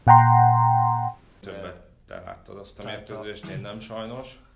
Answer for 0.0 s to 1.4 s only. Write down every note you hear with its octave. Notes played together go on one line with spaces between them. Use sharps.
A#2 F#5 G5 A#5 C6